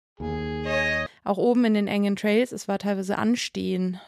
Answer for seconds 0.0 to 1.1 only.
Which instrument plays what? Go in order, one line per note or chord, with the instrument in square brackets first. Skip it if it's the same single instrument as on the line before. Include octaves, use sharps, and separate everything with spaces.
[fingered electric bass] D#2 [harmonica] G#4
[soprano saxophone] C#5 [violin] D#5